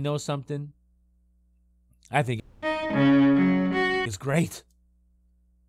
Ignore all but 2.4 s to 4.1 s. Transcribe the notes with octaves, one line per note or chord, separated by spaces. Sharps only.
D#4
C#3
F#3
F#4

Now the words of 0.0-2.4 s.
know something? I think